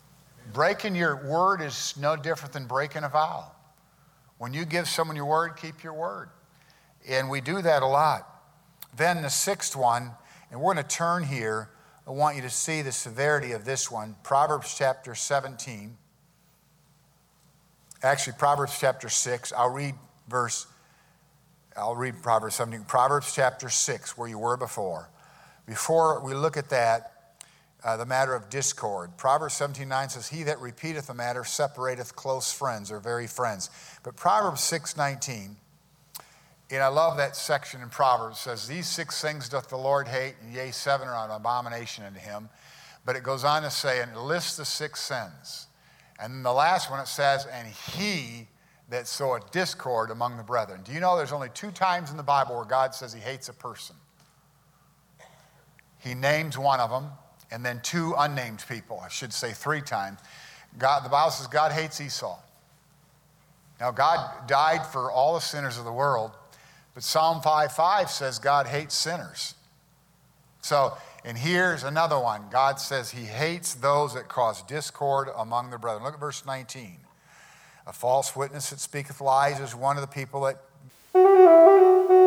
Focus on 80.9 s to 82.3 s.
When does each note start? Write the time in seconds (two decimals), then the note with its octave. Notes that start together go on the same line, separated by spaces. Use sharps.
81.15 F#4
81.25 G4
81.35 F#4
81.46 E4
81.66 G4
81.77 F#4
82.09 F#4